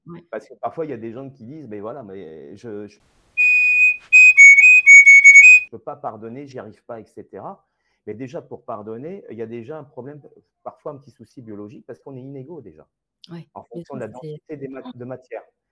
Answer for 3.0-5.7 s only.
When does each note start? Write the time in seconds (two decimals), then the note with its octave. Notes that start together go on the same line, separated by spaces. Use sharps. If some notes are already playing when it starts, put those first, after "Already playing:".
3.38 D#7
4.13 D#7
4.37 C#7
4.57 C#7
4.62 D#7
4.86 C#7
5.06 C#7
5.24 C#7
5.34 C#7
5.42 D#7